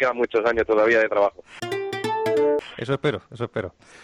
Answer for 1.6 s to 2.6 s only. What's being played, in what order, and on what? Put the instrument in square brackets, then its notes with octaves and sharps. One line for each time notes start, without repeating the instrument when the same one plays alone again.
[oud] F4
G4
G4
A4
E4
D4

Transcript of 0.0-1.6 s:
quedan muchos años todavía de trabajo.